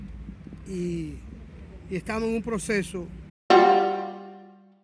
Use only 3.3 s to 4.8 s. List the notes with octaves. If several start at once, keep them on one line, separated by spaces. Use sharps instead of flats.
G3 F4 F#4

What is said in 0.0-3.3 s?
y, estamos en un proceso